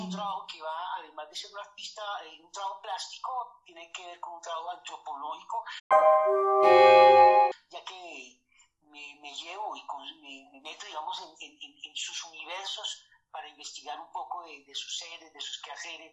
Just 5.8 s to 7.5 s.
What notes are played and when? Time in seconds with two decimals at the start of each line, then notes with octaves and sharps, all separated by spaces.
5.91 D#5 G5 C6
6.26 G4
6.63 F#4 C5 G#5